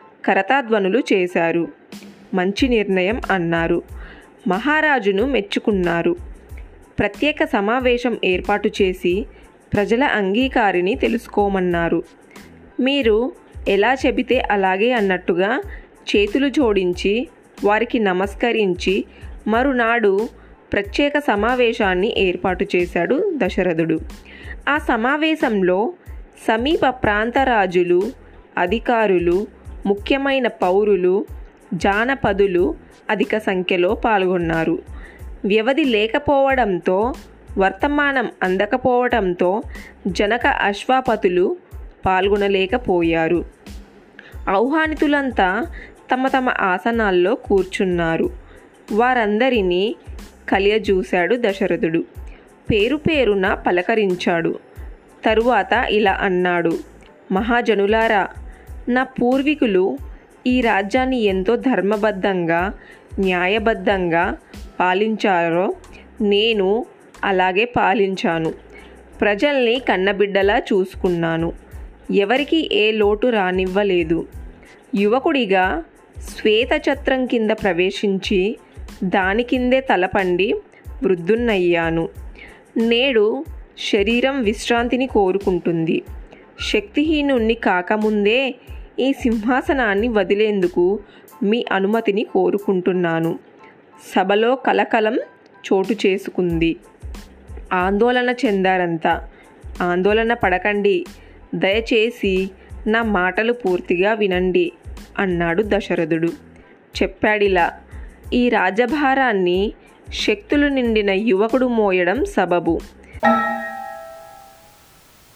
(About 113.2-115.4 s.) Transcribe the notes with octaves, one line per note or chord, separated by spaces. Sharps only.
E5 G5 G#5 E6 A#6